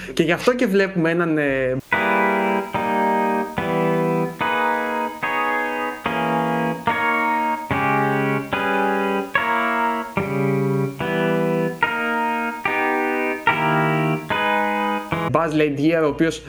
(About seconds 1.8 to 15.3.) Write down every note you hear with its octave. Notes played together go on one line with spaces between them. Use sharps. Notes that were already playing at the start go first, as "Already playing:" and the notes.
G3 A#3 E4 G#4 B4
G3 A#3 D#4
E3 G3 B3
A#3 D#4 G#4 B4
B3 D#4 G#4 C#5
E3 A#3 C#4 G#4
A#3 D#4 A#4 C#5
C#3 G#3 C#4 G4
G3 C#4 G#4 B4
A#3 E4 A#4 C#5
C#3 E3 G3
E3 G3 B3
A#3 D#4 A#4
B3 D#4 G4
D#3 A#3 E4 G4 A#4
G#3 D#4 G#4 B4
E3 G#3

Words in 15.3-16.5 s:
Buzz Lightyear ο οποίος